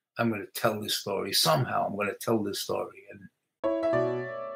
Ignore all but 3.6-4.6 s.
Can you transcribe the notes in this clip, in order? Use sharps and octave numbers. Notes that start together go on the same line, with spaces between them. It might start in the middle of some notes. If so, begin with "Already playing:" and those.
E4 C#5
E5
B2 D5